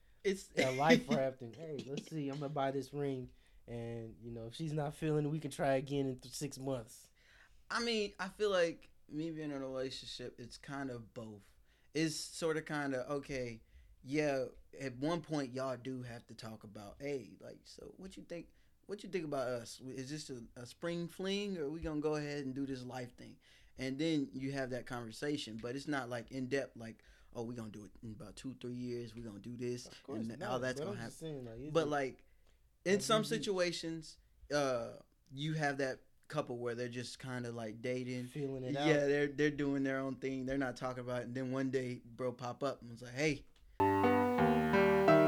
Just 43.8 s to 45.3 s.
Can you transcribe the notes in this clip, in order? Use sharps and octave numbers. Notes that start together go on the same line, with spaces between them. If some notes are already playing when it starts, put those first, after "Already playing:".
Already playing: G2 A5
B3
D#2
G3
D#3 E5